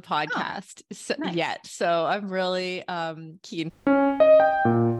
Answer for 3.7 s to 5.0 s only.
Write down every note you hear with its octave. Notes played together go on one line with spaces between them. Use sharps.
C#4
D#5
G5
A#2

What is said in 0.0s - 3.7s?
oh, podcast oh, so, nice. yet. So I'm really um, keen